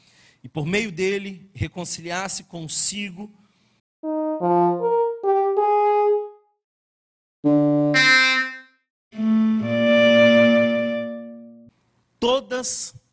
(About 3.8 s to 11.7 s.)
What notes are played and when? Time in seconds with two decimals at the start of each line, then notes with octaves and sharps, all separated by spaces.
4.04 D#4
4.41 F3
4.81 A#4
5.24 G4
5.58 G#4
7.45 D3
7.95 C4
9.16 A3
9.66 A#2 D5